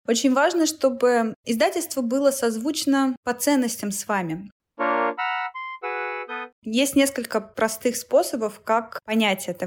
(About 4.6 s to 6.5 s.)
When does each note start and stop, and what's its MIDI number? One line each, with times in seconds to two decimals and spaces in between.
4.79 5.09 58
4.79 5.09 62
4.79 5.09 65
4.79 5.09 70
4.79 5.09 73
5.18 5.46 78
5.18 5.46 82
5.18 5.46 83
5.18 5.46 88
5.18 5.46 89
5.55 5.74 84
5.83 6.22 66
5.83 6.22 68
5.83 6.22 71
5.83 6.22 78
5.83 6.22 88
6.29 6.43 59
6.29 6.43 69
6.29 6.43 71
6.29 6.43 87
6.29 6.43 91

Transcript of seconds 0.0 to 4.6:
Очень важно, чтобы издательство было созвучно по ценностям с вами.